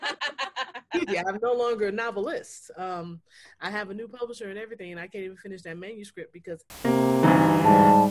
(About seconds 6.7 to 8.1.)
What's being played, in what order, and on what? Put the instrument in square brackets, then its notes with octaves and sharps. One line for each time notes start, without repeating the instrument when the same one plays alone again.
[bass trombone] C3 [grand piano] A#3
[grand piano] D2 G2 E3 [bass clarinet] D#4
[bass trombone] G#2 [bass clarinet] G3 [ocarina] A5